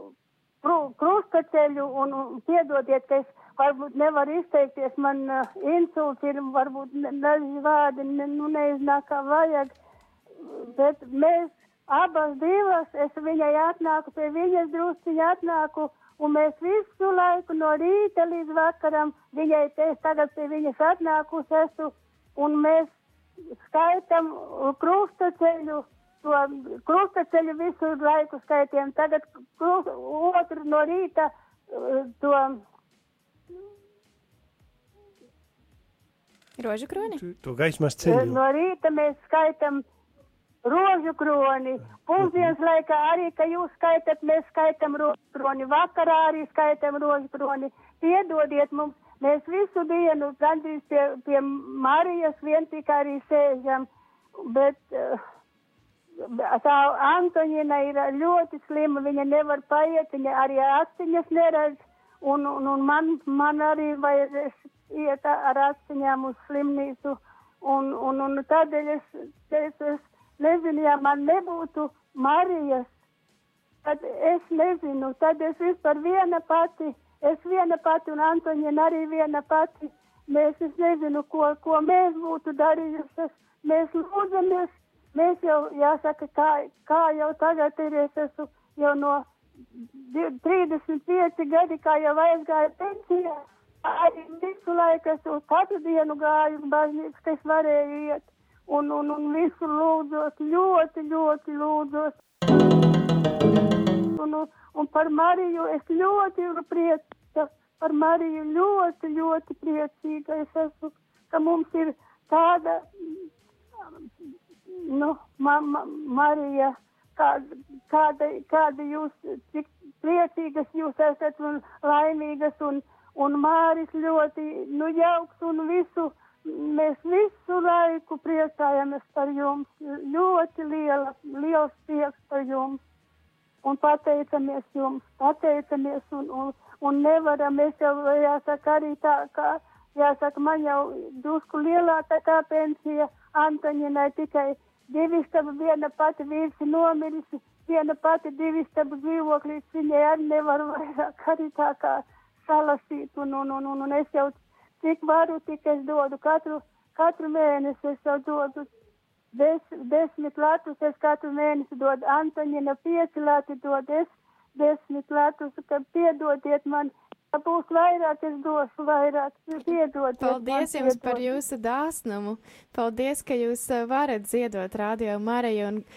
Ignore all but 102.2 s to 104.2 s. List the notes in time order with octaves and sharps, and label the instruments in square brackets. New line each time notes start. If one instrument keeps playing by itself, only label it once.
[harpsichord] F3
[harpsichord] E3 [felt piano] G#3 B3 D4 F#4
[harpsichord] E3
E3
E3
F3
E3
D#3
[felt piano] A2 E3 G#3 [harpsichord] D3
[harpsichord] D#3
F3
F#3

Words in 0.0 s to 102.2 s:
krustaceļu un, un piedodiet, ka es varbūt nevaru izteikties, man uh, insults ir, varbūt ne- daži vārdi, ne, nu neiznāk kā vajag. Bet mēs abas divas, es viņai atnāku, pie viņas drusciņi atnāku, un mēs visu laiku no rīta līdz vakaram, viņai te es tagad pie viņas atnākusi esmu, un mēs skaitam krustaceļu, to krustaceļu visu laiku skaitiem, tagad krust, otru no rīta uh, to Rožu kroni? to gaismas ceļu. No rīta mēs skaitam rožu kroni. Pusdienas laikā arī, ka jūs skaitat, mēs skaitam rožu kroni. Vakarā arī skaitam rožu kroni. Piedodiet mums, mēs visu dienu gandrīz pie, pie Marijas vien tikai arī sēžam. Bet uh, tā Antonina ir ļoti slima, viņa nevar paiet, viņa arī aciņas neredz. Un, un, un man, man arī vajadzēs iet ar aciņām uz slimnīcu. Un, un, un tādēļ es teicu, es nezinu, ja man nebūtu Marijas, tad es nezinu, tad es vispār viena pati, es viena pati un Antoņina arī viena pati. Mēs, es nezinu, ko, ko mēs būtu darījušas. Mēs lūdzamies, mēs jau, jāsaka, kā, kā jau tagad ir, es esmu jau no di- 35 gadi, kā jau aizgāju pensijā. Arī visu laiku esmu katru dienu gāju baznīcu, ka es varēju iet. Un, un, un visu lūdzos, ļoti, ļoti lūdzos.